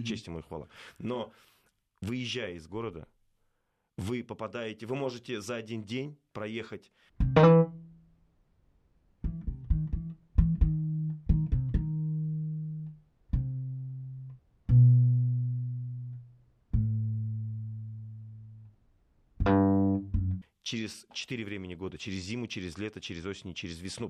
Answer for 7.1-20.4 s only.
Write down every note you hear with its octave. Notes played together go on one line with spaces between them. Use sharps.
C3
D#3
E3
E3
C3
D#3
E3
E3
D#3
D#3
C3
D#3
C3
B2
A2
F#2
G2
F#2